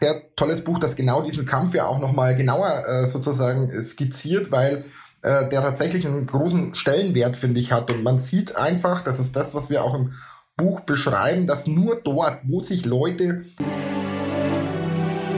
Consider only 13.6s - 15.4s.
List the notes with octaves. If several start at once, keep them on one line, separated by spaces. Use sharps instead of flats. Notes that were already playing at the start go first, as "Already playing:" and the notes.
Already playing: G2 D3 C#4 D4
D4
E4
G2 E3 F#4
G4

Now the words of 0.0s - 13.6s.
Sehr tolles Buch, das genau diesen Kampf ja auch nochmal genauer äh, sozusagen skizziert, weil äh, der tatsächlich einen großen Stellenwert, finde ich, hat. Und man sieht einfach, das ist das, was wir auch im Buch beschreiben, dass nur dort, wo sich Leute